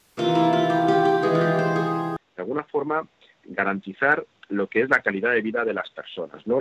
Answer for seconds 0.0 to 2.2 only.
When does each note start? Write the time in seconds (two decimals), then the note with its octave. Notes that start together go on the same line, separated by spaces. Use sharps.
0.17 C3 E3 A#3 F4
0.35 E4
0.53 F4
0.70 G4
0.88 G4
1.05 G4
1.23 E3 G#3 G#4
1.35 F4
1.41 G4
1.59 C5
1.76 G#4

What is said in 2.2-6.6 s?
alguna forma, garantizar lo que es la calidad de vida de las personas, ¿no?